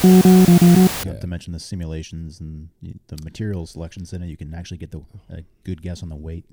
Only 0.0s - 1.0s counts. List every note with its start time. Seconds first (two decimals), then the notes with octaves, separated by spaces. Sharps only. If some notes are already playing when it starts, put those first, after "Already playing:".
0.04 F#3
0.25 F#3
0.48 F3
0.61 F3
0.76 F#3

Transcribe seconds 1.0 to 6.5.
not to mention the simulations and the material selections in it. You can actually get the a good guess on the weight.